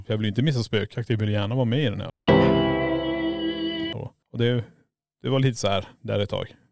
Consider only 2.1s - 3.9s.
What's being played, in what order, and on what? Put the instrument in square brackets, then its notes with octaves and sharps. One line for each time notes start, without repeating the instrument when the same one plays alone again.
[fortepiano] C#2 C3 E3 C4 [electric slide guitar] E4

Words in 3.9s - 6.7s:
Och och det, det var lite så här där ett tag.